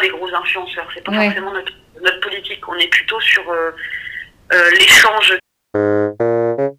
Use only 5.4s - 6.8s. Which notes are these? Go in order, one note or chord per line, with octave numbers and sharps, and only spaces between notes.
G#2
A#2
C#3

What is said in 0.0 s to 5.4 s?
des gros influenceurs. C'est pas forcément notre, notre politique. On est plutôt sur l'échange